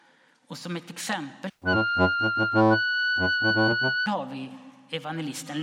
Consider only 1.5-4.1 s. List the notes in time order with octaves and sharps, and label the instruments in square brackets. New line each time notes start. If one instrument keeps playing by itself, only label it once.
[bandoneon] F#2 [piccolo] F#6
[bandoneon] A2 [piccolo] F6
[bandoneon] F#2
A2
A2
A2
[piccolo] F#6
[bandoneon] F#2
A2
A2
A#2
C3